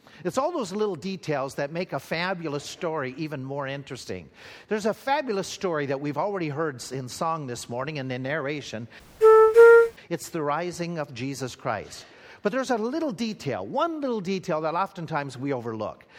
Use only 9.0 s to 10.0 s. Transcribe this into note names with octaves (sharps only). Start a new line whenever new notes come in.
A4
A#4